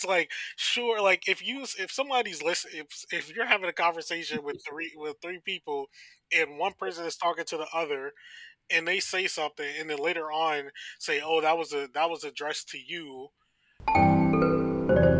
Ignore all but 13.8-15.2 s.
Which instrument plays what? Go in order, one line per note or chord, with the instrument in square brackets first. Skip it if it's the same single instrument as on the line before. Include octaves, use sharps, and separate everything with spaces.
[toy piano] A5
[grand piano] G2 E3 G3 C4 G4 [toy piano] G5
[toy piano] A4
B4
[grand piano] E2 C3 F#3 [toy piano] C5
[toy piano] D5
C5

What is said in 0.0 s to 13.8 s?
Like sure, like if you if somebody's listening, if if you're having a conversation with three with three people, and one person is talking to the other, and they say something, and then later on say, "Oh, that was a that was addressed to you."